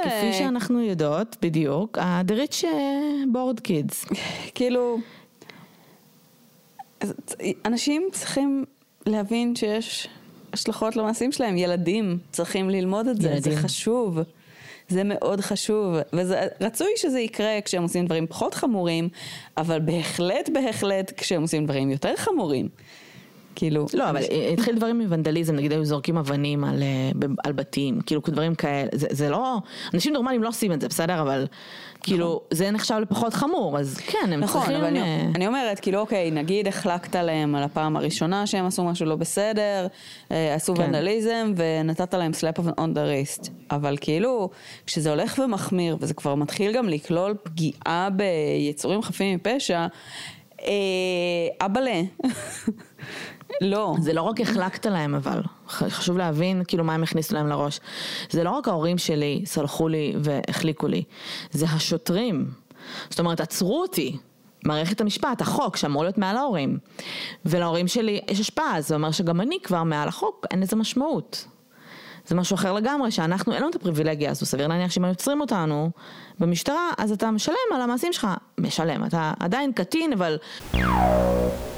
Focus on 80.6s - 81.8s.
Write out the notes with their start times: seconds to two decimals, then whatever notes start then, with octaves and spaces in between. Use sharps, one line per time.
80.74 B1